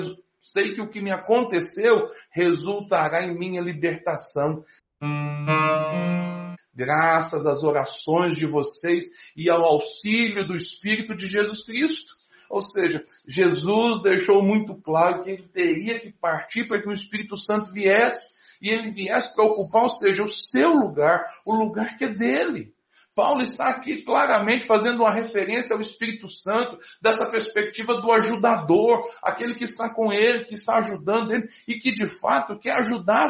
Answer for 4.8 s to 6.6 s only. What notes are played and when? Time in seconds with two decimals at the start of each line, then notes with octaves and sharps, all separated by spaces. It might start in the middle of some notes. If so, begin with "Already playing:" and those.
5.02 D3
5.47 D#3
5.91 F3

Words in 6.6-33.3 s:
graças às orações de vocês e ao auxílio do Espírito de Jesus Cristo. Ou seja, Jesus deixou muito claro que ele teria que partir para que o Espírito Santo viesse e ele viesse para ocupar, ou seja, o seu lugar, o lugar que é dele. Paulo está aqui claramente fazendo uma referência ao Espírito Santo, dessa perspectiva do ajudador, aquele que está com ele, que está ajudando ele e que de fato quer ajudar a